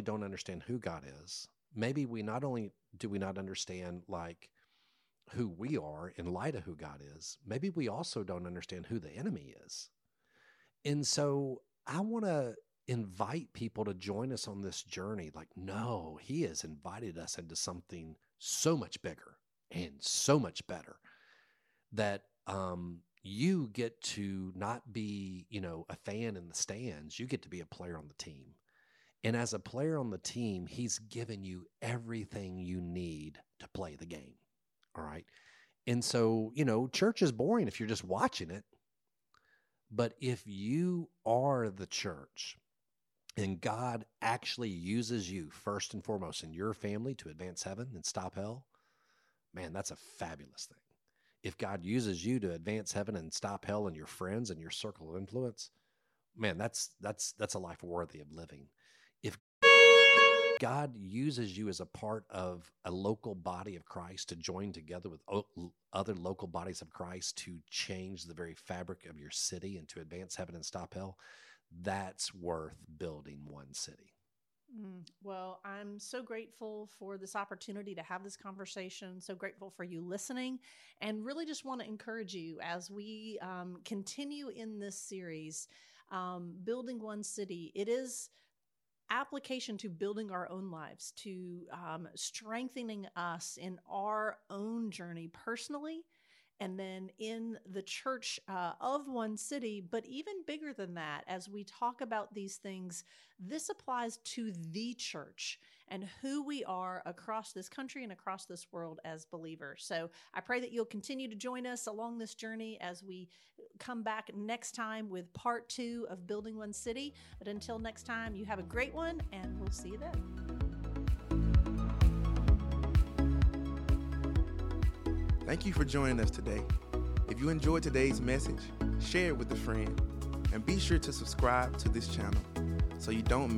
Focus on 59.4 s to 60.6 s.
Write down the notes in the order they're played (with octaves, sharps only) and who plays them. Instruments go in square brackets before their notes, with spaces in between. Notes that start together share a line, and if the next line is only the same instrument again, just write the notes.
[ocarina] A#4 [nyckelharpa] C#5